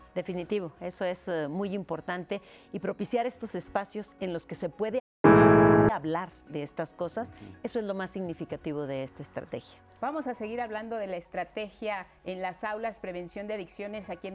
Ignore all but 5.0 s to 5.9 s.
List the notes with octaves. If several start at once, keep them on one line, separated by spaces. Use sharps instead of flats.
B1 A2 E3 G#3
A2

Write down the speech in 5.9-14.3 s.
hablar de estas cosas, eso es lo más significativo de esta estrategia. Vamos a seguir hablando de la estrategia en las aulas, prevención de adicciones aquí en